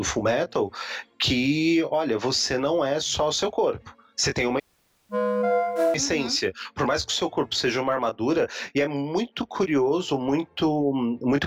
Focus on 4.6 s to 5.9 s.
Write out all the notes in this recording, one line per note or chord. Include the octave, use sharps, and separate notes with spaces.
G#3 B4
F5
E4 E5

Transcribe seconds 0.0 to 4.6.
Full Metal, que, olha, você não é só o seu corpo. Você tem uma Uhum.